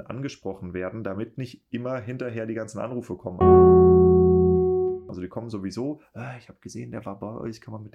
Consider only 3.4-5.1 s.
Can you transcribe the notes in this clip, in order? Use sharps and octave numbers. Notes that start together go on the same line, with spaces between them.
F2 F3 G#3 F#4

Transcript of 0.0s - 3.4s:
angesprochen werden, damit nicht immer hinterher die ganzen Anrufe kommen.